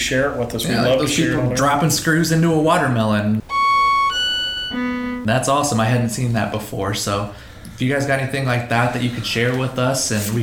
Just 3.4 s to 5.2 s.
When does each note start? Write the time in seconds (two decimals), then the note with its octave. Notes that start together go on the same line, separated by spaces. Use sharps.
3.51 C#6
4.12 F#6
4.74 B3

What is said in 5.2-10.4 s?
That's awesome. I hadn't seen that before. So if you guys got anything like that that you could share with us and we